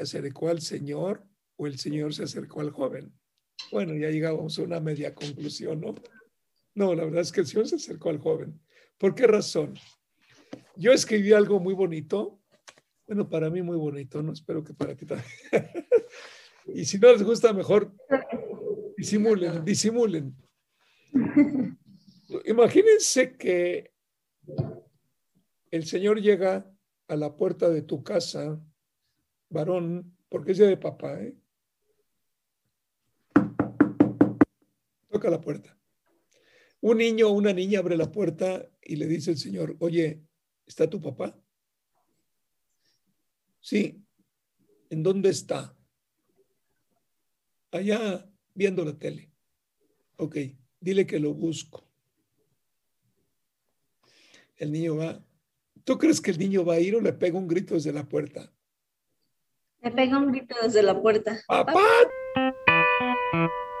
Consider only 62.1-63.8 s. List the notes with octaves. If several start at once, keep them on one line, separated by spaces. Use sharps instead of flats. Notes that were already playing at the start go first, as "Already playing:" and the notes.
Already playing: C5
C4
E3 B4 D5
B3
E3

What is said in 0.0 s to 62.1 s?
acercó al Señor o el Señor se acercó al joven? Bueno, ya llegamos a una media conclusión, ¿no? No, la verdad es que el Señor se acercó al joven. ¿Por qué razón? Yo escribí algo muy bonito, bueno, para mí muy bonito, ¿no? Espero que para ti también. y si no les gusta, mejor disimulen, disimulen. Imagínense que el Señor llega a la puerta de tu casa, varón, porque es día de papá, ¿eh? Toca la puerta. Un niño o una niña abre la puerta y le dice el Señor, oye, ¿está tu papá? Sí. ¿En dónde está? Allá viendo la tele. Ok, dile que lo busco. El niño va. ¿Tú crees que el niño va a ir o le pega un grito desde la puerta? Le pega un grito desde la puerta. ¡Papá,